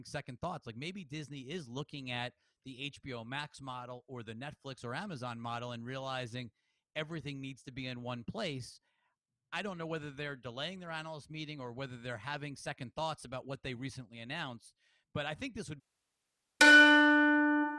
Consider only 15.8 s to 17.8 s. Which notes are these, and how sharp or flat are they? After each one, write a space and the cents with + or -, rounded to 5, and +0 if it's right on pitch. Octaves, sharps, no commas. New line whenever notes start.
D4 +20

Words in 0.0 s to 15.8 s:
second thoughts like maybe Disney is looking at the HBO Max model or the Netflix or Amazon model and realizing everything needs to be in one place I don't know whether they're delaying their analyst meeting or whether they're having second thoughts about what they recently announced but I think this would